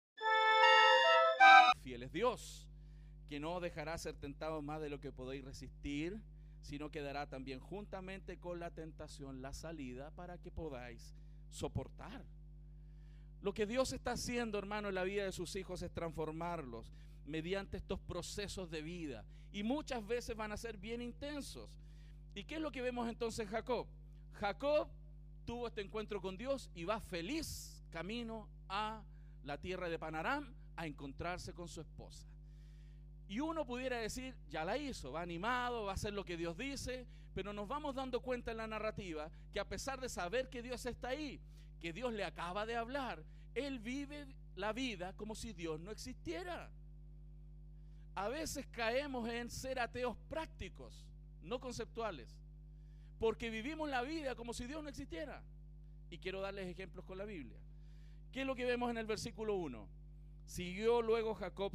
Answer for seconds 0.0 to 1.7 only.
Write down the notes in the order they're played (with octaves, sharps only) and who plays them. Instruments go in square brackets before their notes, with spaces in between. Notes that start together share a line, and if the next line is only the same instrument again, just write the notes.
[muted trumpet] A4 [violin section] C5 A6
[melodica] A#5
[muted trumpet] E5
[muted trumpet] E4 [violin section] F#5 D#6 E6 [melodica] G5